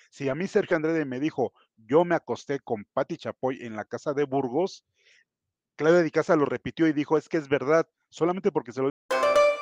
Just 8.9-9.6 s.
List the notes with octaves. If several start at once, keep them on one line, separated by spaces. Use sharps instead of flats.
C3 F#3 C5
D5
D5